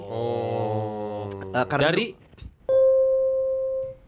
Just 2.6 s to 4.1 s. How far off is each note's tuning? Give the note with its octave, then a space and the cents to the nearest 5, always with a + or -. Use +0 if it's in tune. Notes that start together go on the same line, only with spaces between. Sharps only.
C5 +15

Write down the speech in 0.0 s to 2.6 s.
Oh. Eh, karena Dari